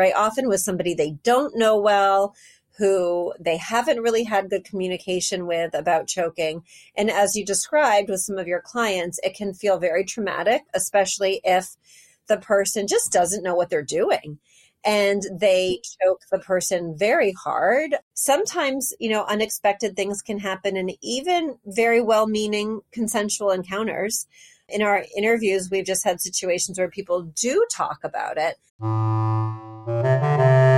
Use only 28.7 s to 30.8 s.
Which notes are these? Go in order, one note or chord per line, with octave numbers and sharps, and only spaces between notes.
A2
A#2
C3
D3
C3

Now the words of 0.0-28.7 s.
right? Often with somebody they don't know well, who they haven't really had good communication with about choking. And as you described with some of your clients, it can feel very traumatic, especially if the person just doesn't know what they're doing and they choke the person very hard. Sometimes, you know, unexpected things can happen and even very well meaning consensual encounters. In our interviews, we've just had situations where people do talk about it.